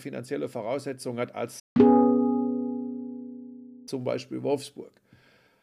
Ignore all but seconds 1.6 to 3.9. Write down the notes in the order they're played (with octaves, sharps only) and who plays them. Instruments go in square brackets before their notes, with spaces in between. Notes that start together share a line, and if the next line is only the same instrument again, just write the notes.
[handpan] B3 C#4 G#4